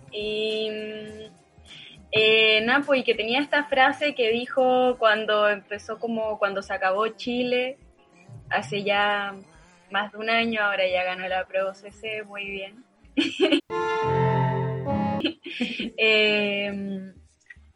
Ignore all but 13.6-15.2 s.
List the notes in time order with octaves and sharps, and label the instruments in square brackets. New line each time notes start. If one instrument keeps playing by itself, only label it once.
[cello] F4 [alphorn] A4
[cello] F2 C3
[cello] F2 G#2 [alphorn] C#4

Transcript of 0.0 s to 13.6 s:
Y eh, Napo, y que tenía esta frase que dijo cuando empezó como cuando se acabó Chile, hace ya más de un año, ahora ya ganó la Pro CC, muy bien.